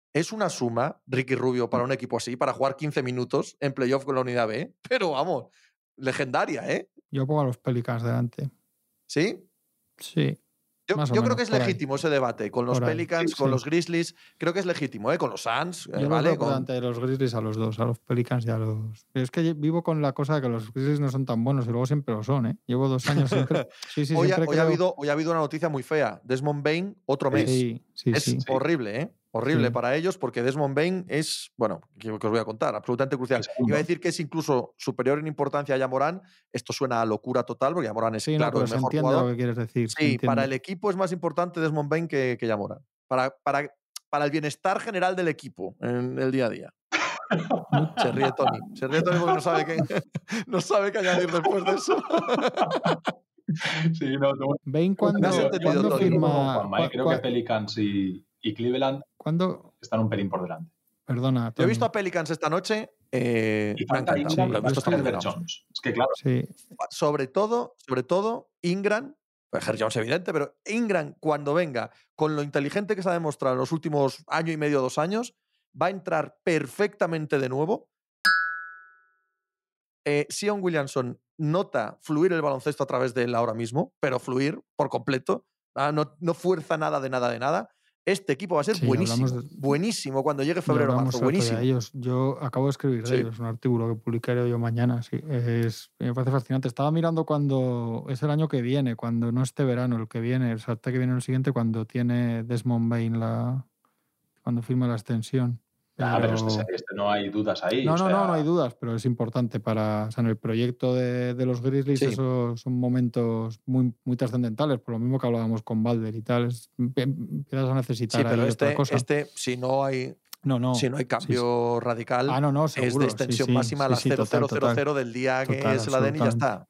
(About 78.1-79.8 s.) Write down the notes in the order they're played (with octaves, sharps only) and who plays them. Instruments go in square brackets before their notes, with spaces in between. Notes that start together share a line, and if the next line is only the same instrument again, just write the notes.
[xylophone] E6 F#6 G#6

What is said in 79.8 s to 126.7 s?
Eh, Sion Williamson nota fluir el baloncesto a través de él ahora mismo, pero fluir por completo. Ah, No, no fuerza nada de nada de nada. Este equipo va a ser Sí, buenísimo. de- buenísimo cuando llegue febrero o marzo. Buenísimo. de ellos. Yo acabo de escribir de Sí. ellos un artículo que publicaré yo mañana. Sí, es, me parece fascinante. Estaba mirando cuando es el año que viene, cuando no este verano, el que viene, el salto que viene el siguiente, cuando tiene Desmond Bain la. cuando firma la extensión. Ah, pero este, este no hay dudas ahí. no, no, sea, no, no hay dudas, pero es importante para. O sea, en el proyecto de, de los Grizzlies, Sí. esos son momentos muy, muy trascendentales, por lo mismo que hablábamos con Balder y tal. Es- empiezas a necesitar Sí, pero ahí este, otra cosa. este, si no hay, no, no. si no hay Sí, cambio radical, Ah, no, no, es de extensión sí, máxima a sí, las sí, total, 0000 total. del día que Total, se la den y ya está.